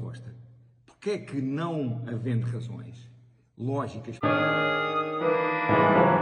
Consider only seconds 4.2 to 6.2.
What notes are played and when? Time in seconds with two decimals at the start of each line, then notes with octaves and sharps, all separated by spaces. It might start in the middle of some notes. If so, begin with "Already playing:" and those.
4.23 D#3 D4 G#4 C#5 D#6 F6
5.21 E3 A#3 D4 B4
5.69 G#2 E3 G3 G#3
5.95 C#3 F3 F#3